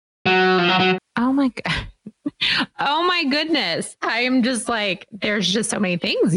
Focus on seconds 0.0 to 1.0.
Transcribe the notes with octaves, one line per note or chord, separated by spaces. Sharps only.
F#3
F3
F#3
F#3